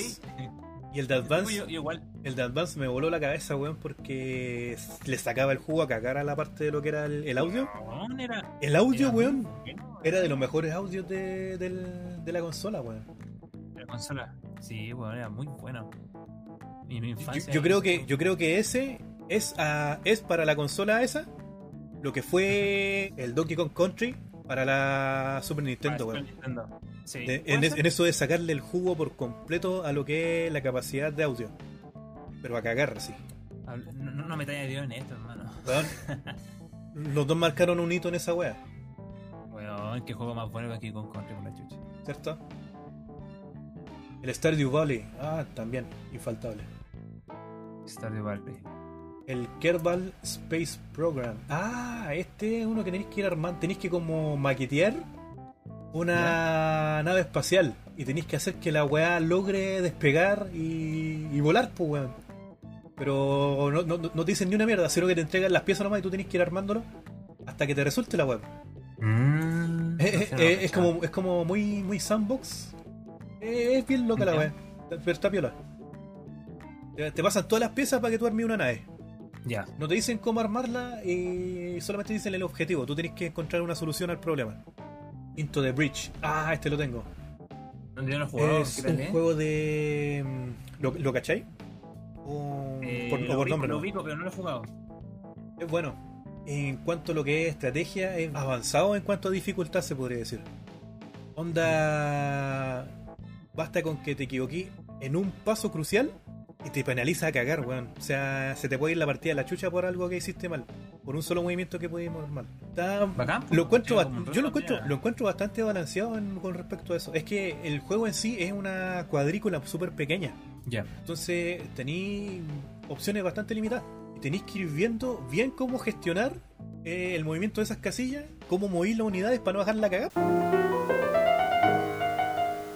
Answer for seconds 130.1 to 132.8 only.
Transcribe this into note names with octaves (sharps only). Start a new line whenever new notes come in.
G#2 F3 F4
F4
F4
F#4
B4
C5
D5
E5
F5
F#5
F5
G#2 D#3 F#5
F5
F#5
F5